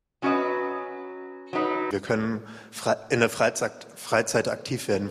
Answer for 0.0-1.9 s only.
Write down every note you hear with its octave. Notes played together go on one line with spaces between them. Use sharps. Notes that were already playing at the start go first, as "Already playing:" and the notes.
F#3 C#4 F#4 B4 D#5
F#3 D#4 B4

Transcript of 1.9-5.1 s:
Wir können in der Freizeit, Freizeit aktiv werden.